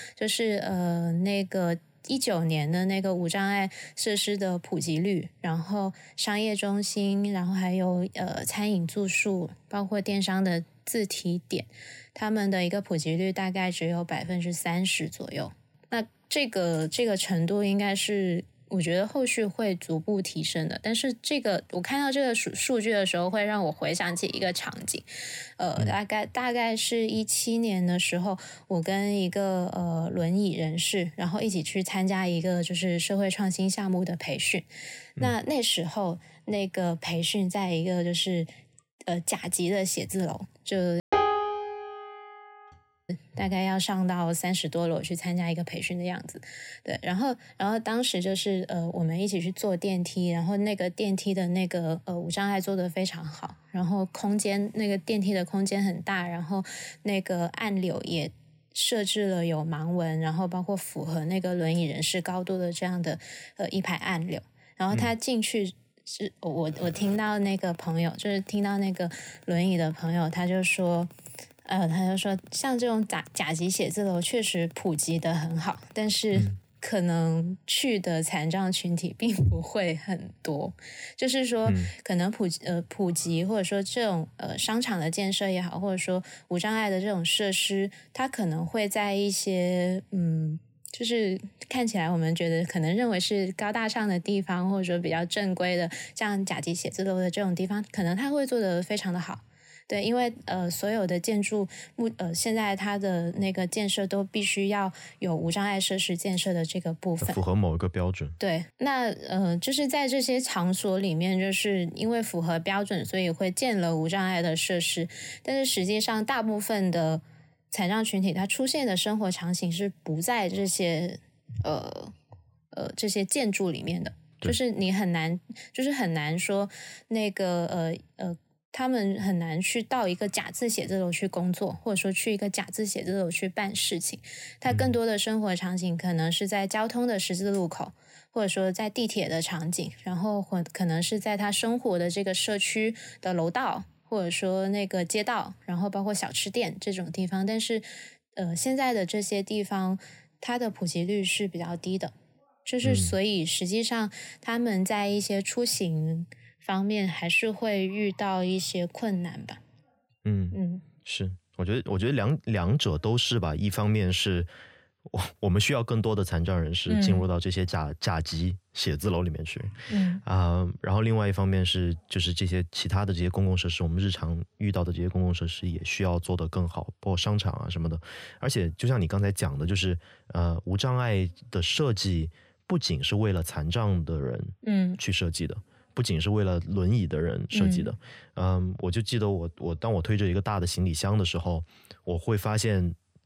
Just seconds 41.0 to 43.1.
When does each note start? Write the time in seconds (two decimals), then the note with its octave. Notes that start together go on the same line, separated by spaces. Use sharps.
41.12 G#4 G5